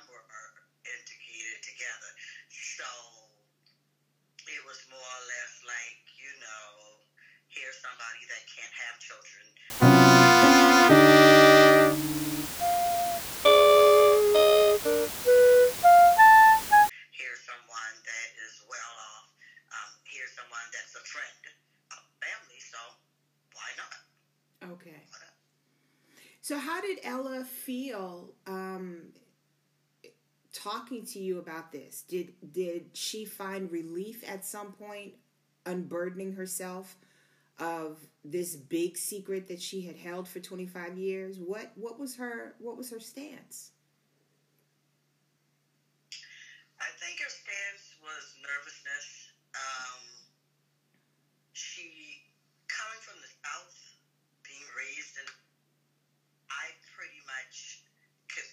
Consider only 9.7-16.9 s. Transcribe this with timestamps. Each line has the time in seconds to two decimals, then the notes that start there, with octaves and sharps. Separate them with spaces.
9.82 C3 F#3 B3 C#4 F4
10.42 C4 C#4 C5
10.89 D3 D4 D#4 G4 D#5
12.60 F5
13.45 G#4 D5
14.35 D#5
14.85 D4 A#4
15.26 B4
15.84 F5
16.18 A5
16.72 G#5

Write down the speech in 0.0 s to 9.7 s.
were integrated together. So it was more or less like you know, here's somebody that can't have children.